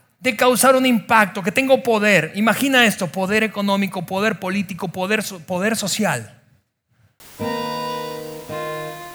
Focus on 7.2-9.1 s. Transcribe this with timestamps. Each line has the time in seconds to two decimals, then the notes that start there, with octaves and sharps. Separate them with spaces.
7.39 D#3 A#3 C4 B4 A#5
8.49 D#3 F4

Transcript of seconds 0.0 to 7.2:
de causar un impacto, que tengo poder. Imagina esto, poder económico, poder político, poder, poder social